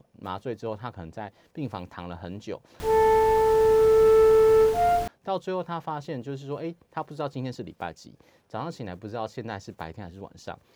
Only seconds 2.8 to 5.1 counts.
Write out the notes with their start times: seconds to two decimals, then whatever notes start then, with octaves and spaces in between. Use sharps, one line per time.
2.82 A4
4.73 F5